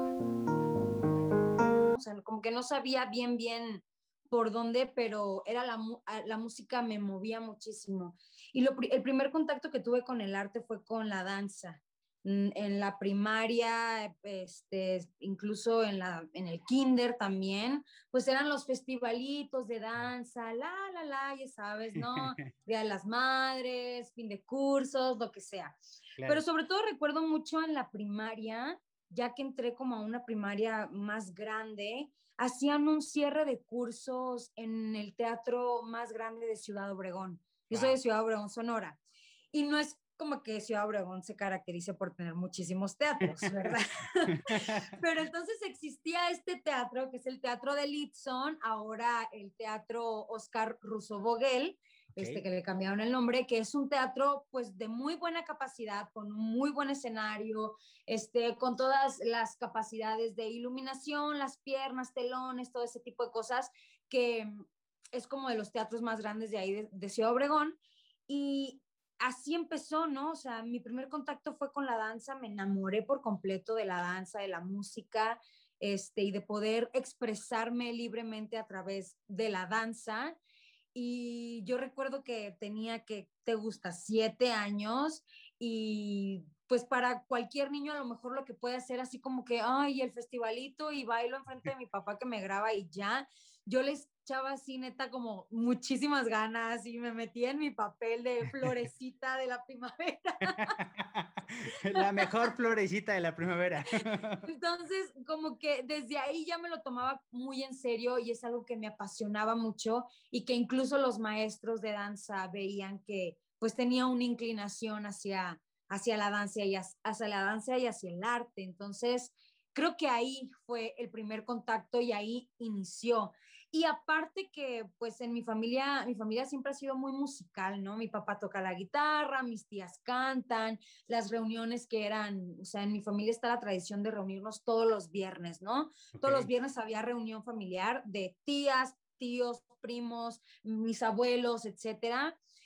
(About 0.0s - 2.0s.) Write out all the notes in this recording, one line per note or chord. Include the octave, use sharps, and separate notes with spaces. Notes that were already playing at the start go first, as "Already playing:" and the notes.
Already playing: C4 F4
A#2
D#3 A#4
G#1
D#3
G#3
A#3 A#4